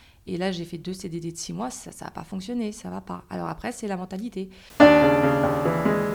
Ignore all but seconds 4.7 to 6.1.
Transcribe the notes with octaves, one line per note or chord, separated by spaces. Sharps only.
D#2 D4 D5
C#3
C#3
D#2
E3
G#3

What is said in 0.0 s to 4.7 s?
Et là, j'ai fait deux CDD de six mois, ça n'a pas fonctionné, ça va pas. Alors après, c'est la mentalité.